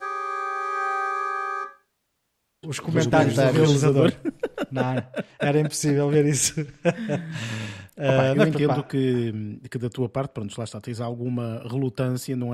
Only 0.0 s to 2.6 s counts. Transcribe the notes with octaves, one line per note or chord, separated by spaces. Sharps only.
G4 G#4 C#5 G5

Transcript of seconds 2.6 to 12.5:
com os comentários do realizador. Não, era impossível ver isso. Opa, Ah, eu entendo que, que da tua parte, pronto, lá está, tens alguma relutância, não